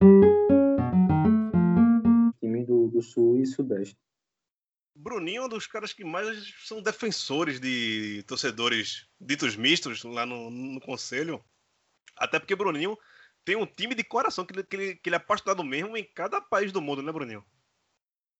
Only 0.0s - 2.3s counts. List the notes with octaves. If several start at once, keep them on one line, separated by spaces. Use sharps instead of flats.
G3
G#4
C#4
B2
F#3
D#3
A3
F3
A#3
A#3